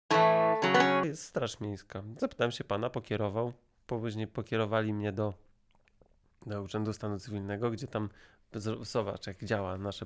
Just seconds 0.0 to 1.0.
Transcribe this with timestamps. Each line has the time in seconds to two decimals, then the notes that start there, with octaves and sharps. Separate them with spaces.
0.10 A2 E3 A3
0.62 C#3 F#3
0.74 B3
0.80 C#4